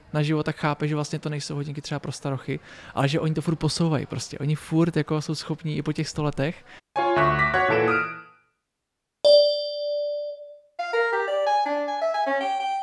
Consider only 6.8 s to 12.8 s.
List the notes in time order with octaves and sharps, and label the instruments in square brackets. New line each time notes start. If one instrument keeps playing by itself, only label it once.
[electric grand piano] F4 C#5 G#5
D2 E5 C#6 F#6
D6 A#6 B6
F#4 C#5 F#5 F#6 G#6
A#2 E3 A4 D7 E7
D#6 F6 D7
[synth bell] D5
[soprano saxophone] F5
A#4
G4
D5
G#5
D4
G#5
E5
G#5
C#4
G5
G5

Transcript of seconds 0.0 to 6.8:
na život, tak chápe, že vlastně to nejsou hodinky třeba pro starochy, ale že oni to furt posouvají prostě. Oni furt jako jsou schopní i po těch sto letech